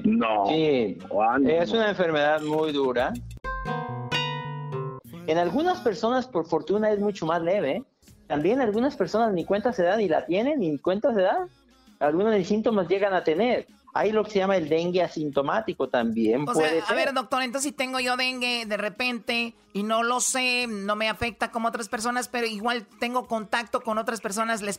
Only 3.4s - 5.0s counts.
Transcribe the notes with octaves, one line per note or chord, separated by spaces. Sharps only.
F#1 C5
D#3 A#3 B3 C5
B2
D3 B4 A#5
D3
C3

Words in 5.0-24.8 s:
En algunas personas, por fortuna, es mucho más leve. También algunas personas ni cuenta se dan y la tienen, ni cuenta se dan. Algunos de síntomas llegan a tener. Hay lo que se llama el dengue asintomático también. O puede a ver, doctor, entonces si tengo yo dengue de repente y no lo sé, no me afecta como otras personas, pero igual tengo contacto con otras personas, ¿les